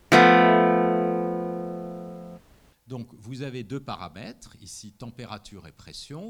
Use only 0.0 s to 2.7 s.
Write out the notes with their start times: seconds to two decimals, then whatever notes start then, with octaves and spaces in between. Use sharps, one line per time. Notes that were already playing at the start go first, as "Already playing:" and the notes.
0.12 F3 A3 B3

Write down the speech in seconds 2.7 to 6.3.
Donc vous avez deux paramètres, ici température et pression.